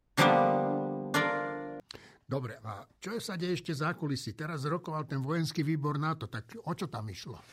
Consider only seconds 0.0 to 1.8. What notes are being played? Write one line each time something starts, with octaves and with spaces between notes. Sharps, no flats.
D3 F3 G3 A#3 B3 D4
D4 F4 A#4 D5